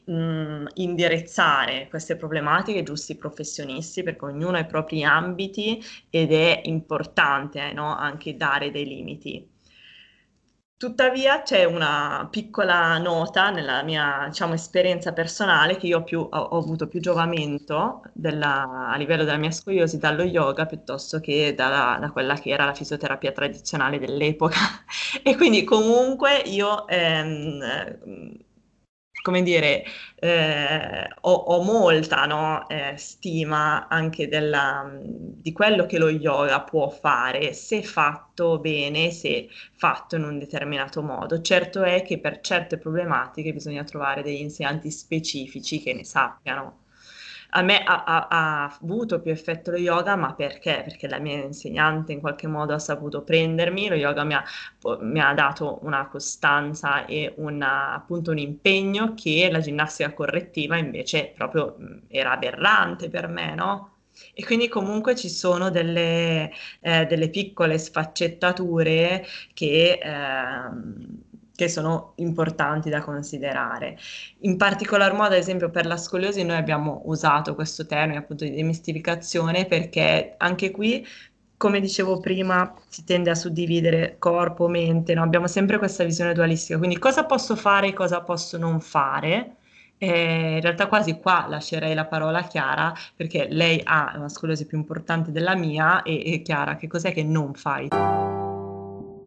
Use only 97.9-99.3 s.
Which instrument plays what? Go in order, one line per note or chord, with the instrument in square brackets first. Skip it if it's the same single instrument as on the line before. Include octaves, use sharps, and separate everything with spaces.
[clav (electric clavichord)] G2 E3 [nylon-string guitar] G4 G5